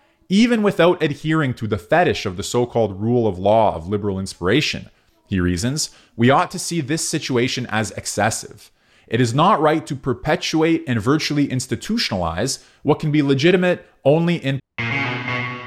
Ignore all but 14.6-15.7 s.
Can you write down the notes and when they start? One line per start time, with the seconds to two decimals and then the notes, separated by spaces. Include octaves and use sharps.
14.79 A#2
14.92 C#3
15.05 B2
15.29 B2